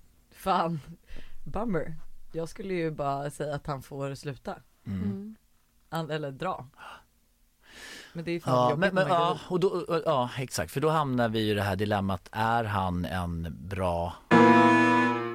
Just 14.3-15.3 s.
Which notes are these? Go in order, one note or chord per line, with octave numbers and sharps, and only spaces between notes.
A#2 E3 A#3 B3 E4 F4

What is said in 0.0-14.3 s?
fan. Bummer. Jag skulle ju bara säga att han får sluta. Mm. An- eller dra. Men det är fan Ja, men, men, ja, och då, ja, exakt. För då hamnar vi i det här dilemmat. Är han en bra